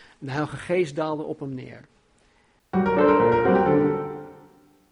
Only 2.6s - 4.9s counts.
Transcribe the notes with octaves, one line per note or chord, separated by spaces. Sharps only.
G3 F#4
A#4
D4 A4 C5
A#4
A#2 A#4
A#4
G3 C4 F#4 A#4
G4
D3 A4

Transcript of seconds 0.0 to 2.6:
en de Heilige Geest daalde op hem neer.